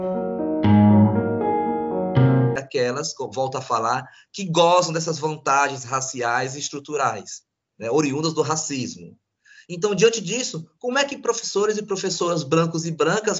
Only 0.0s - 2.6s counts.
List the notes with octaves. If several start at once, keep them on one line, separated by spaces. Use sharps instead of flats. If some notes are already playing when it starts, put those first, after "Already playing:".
Already playing: F#3
A#3
D#4
G#2 D#4
F#3
A#3
G#4
A#3
F#3
C3 A#3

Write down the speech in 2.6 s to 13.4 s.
aquelas, volto a falar, que gozam dessas vantagens raciais e estruturais, né, oriundas do racismo. Então, diante disso, como é que professores e professoras brancos e brancas,